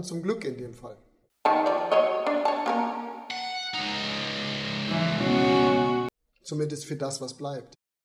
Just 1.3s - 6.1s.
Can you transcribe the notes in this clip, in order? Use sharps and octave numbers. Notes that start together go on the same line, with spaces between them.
D#3 A5
F3 D5
F#3 C#5 D#5
D4
C#5 A5
A#3 C#4 A#4
F#5
C#2 D#4
E3
B2 C#4 F#4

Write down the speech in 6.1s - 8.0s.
Zumindest für das, was bleibt.